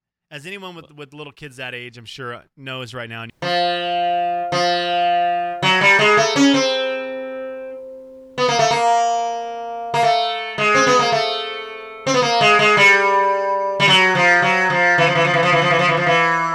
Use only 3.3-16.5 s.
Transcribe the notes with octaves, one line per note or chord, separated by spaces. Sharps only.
F3
F3
F#3
G3
G#3
A3
C#4
C4
B3
A#3
A3
A#3
A#3
A3
G#3
C4
B3
A#3
A3
C4
B3
A#3
G#3
G#3
G3
G3
F#3
F3
F#3
F3
E3
F3
E3
F3
E3
F3
E3
F3
E3
F3
E3
F3
E3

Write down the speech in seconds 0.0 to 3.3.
As anyone with with little kids that age, I'm sure uh, knows right now, and